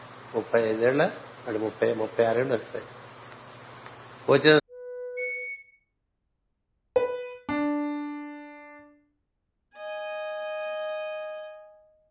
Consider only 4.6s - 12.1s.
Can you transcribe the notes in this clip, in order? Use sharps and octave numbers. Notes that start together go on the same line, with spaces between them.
B4
C#7
B4
D4
D#5 G#5